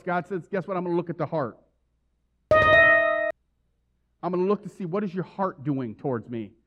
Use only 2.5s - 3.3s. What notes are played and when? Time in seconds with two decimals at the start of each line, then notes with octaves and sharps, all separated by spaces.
2.51 D#5
2.62 D#5
2.73 E5